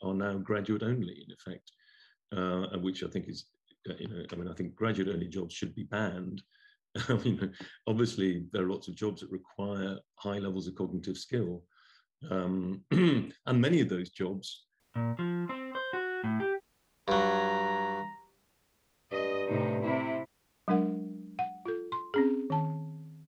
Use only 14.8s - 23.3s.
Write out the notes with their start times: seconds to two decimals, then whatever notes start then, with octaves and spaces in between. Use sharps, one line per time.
14.96 A#2
15.19 F3
15.49 C4
15.75 C5
15.93 F#4
16.24 A2
16.40 G4
17.08 G2 F#3 A#5
19.12 G2 D#5
19.48 A2 C3 D#4
19.82 C3 E4
20.68 F#3 G#3 D4 A#4 F#5
21.39 F#5
21.66 F4 A4
21.92 C6
22.14 C4 C#4 G#4
22.50 D#3 A5